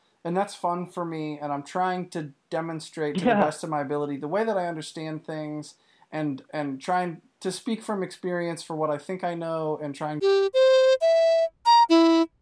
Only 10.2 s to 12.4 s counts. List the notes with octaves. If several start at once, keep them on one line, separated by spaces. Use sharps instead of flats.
G4
C5
E5
A#5
E4